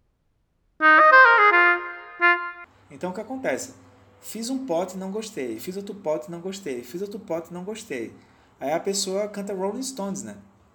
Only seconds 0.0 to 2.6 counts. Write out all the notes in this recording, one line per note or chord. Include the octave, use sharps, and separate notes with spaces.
D#4
D#5
C5
A#4
G#4
F4
F4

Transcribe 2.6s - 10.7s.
Então o que acontece? Fiz um pote não gostei, fiz outro pote não gostei, fiz outro pote não gostei. Aí a pessoa canta Rolling Stones, né?